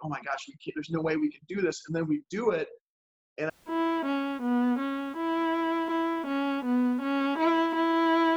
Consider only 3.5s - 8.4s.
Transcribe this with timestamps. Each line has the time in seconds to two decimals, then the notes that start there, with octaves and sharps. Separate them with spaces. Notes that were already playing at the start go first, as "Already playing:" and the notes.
3.69 E4
4.06 C#4
4.43 B3
4.79 C#4
5.17 E4
5.91 E4
6.27 C#4
6.65 B3
7.02 C#4
7.39 E4
7.76 E4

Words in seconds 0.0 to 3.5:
oh my gosh, we can't. There's no way we can do this, and then we do it, and